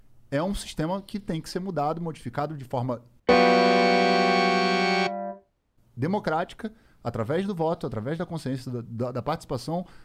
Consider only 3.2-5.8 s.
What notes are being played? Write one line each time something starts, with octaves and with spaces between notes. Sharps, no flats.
F#3 G3 B3 F4 G4 C#6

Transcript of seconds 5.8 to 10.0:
democrática, através do voto, através da consciência, da, da- da participação